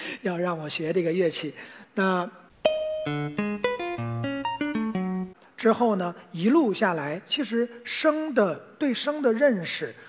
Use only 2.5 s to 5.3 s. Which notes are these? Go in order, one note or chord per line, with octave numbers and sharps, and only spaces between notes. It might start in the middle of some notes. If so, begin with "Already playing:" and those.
D#5
D3
G#3
B4
F4
A#2
C#4
A#5
D4
A3
F#3